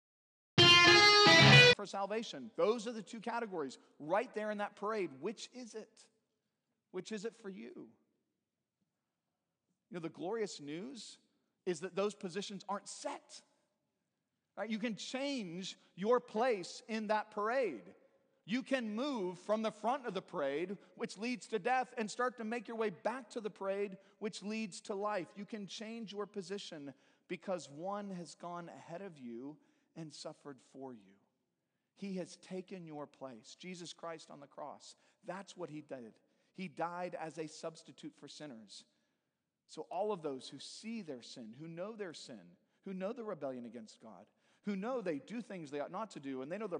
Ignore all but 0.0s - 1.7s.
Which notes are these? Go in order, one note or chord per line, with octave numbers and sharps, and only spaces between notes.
F4
G#4
E4
C#2
B4